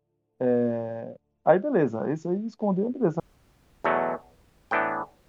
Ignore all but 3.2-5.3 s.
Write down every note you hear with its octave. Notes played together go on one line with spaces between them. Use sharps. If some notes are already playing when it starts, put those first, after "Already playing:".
E2 B2 F#3 A3
A2 E3 B3 D4 G5